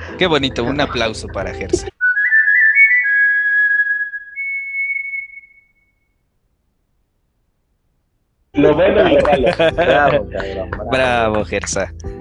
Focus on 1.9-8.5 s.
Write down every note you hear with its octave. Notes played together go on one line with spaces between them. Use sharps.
F#6
G#6
B6
A6
G#6
B6
A6
C#7
B6
G#6
C#7